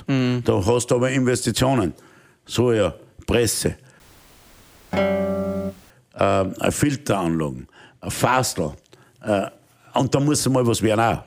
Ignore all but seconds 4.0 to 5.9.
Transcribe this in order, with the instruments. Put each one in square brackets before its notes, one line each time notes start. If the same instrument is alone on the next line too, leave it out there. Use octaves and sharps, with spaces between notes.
[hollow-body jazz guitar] F#2 G3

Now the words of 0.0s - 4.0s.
Mhm. Da hast du aber Investitionen. Soja, Presse,